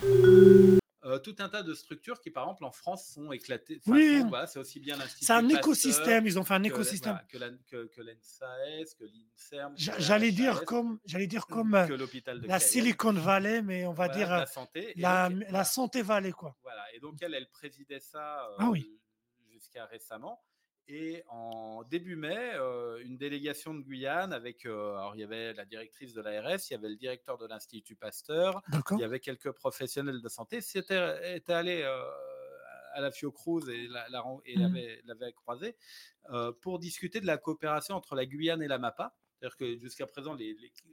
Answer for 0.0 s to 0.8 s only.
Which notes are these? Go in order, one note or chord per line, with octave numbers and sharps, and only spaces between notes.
B2 G4
F#4
G3 F#4
G4
G3 G4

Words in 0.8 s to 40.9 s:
euh, tout un tas de structures qui, par exemple, en France, sont éclatées. oui, c'est aussi bien C'est un écosystème. Ils ont fait un écosystème. Que, que, que l'INSERM. J'allais dire comme, j'allais dire comme de la Silicon Valley, mais on va dire la santé, la, la santé Valley, quoi. Voilà. Et donc elle, elle présidait ça euh, ah jusqu'à récemment. Et en début mai, euh, une délégation de Guyane avec, euh, alors il y avait la directrice de l'ARS, il y avait le directeur de l'Institut Pasteur, il y avait quelques professionnels de santé, c'était était allé euh, à la Fiocruz et mmh. l'avait croisé pour discuter de la coopération entre la Guyane et la MAPA. C'est-à-dire que jusqu'à présent, les,